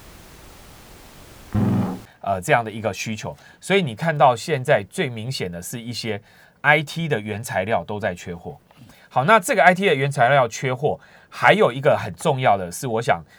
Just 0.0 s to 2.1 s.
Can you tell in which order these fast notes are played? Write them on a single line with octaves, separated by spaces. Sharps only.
G#2 B2 F#3